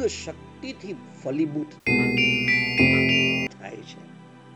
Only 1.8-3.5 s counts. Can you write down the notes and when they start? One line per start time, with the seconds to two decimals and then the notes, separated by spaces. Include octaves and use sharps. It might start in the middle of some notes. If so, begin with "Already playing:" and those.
1.86 C2 B2 G#3 C7 D#7
2.17 D7 F7
2.48 B6 D7
2.78 F1 F2 C3 C7 D#7
3.09 D7 F7